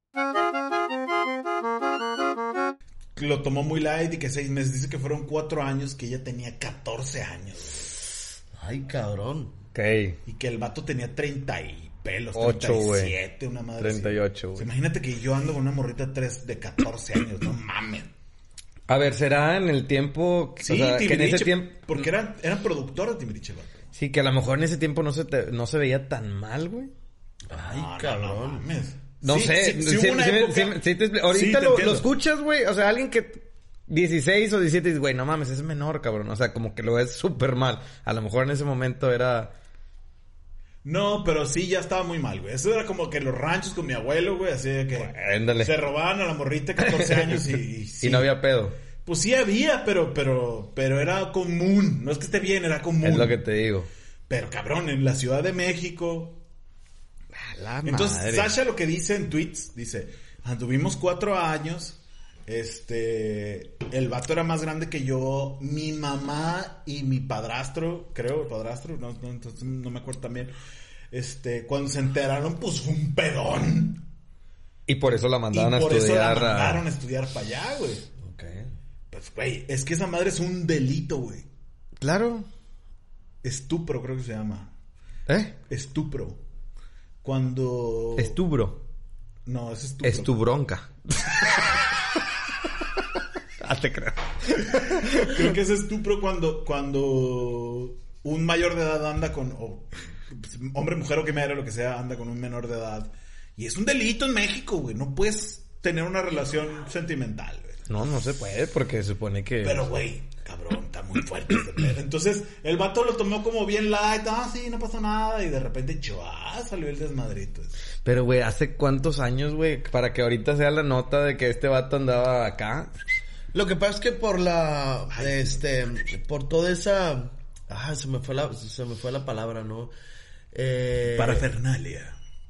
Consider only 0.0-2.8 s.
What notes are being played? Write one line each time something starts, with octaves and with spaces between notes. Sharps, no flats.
C#4 F#5
F4 G#4 D#5
C#4 F5
F4 G#4 G#5
C4 A#5
F4 G#4 C6
C4
F4 G#4
A#3
C#4 F4 G#4
F6
A#3 F#6
C#4 F4 G#4
A#3
C#4 F#4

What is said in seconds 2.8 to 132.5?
lo tomó muy light y que seis meses. Dice que fueron cuatro años, que ella tenía 14 años. Ay, cabrón. Ok. Y que el vato tenía 30 y pelos, Ocho, güey. 37, una madre. así. 38, O sea, güey. imagínate que yo ando con una morrita de, tres, de 14 años, no mames. A ver, será en el tiempo. Sí, o sea, que en Timbiriche, ese tiempo. Porque eran, eran productores de Timbiriche, vato. Sí, que a lo mejor en ese tiempo no se, te- no se veía tan mal, güey. Ay, No, no, cabrón. No, mames. No Sí, sé. sí, sí, sí hubo una sí, época- sí, sí te ahorita te lo, lo escuchas, güey. O sea, alguien que 16 o 17 dices, güey, no mames, es menor, cabrón. O sea, como que lo ves súper mal. A lo mejor en ese momento era. No, pero sí ya estaba muy mal, güey. Eso era como que los ranchos con mi abuelo, güey, así de que se robaban a la morrita de 14 años y, y sí. Y no había pedo. Pues sí había, pero, pero, pero era común. No es que esté bien, era común. Es lo que te digo. Pero cabrón, en la Ciudad de México. La Entonces, madre. Sasha lo que dice en tweets, dice, anduvimos cuatro años, este, el vato era más grande que yo, mi mamá y mi padrastro, creo, padrastro, no, no, entonces no me acuerdo también, este, cuando se enteraron, pues fue un pedón. Y por eso la Y mandaron a por eso la estudiar. mandaron a estudiar para allá, güey. Ok. Pues, güey, es que esa madre es un delito, güey. Claro. Estupro, creo que se llama. ¿Eh? Estupro. Cuando... Es tu bro. No, es estupro. Es tu bronca. ah, te creo. Creo que es estupro cuando, cuando un mayor de edad anda con, o, pues, hombre, mujer o que me lo que sea, anda con un menor de edad. Y es un delito en México, güey. No puedes tener una relación sentimental, güey. No, no se puede porque se supone que... Pero, güey, cabrón, está muy fuerte pedo. Entonces, el vato lo tomó como bien light. Ah, sí, no pasó nada. Y de repente, chua, salió el desmadrito. Pero, güey, ¿hace cuántos años, güey? Para que ahorita sea la nota de que este vato andaba acá. Lo que pasa es que por la, este, por toda esa, ah, se me fue la, se me fue la palabra, ¿no? Eh, Parafernalia.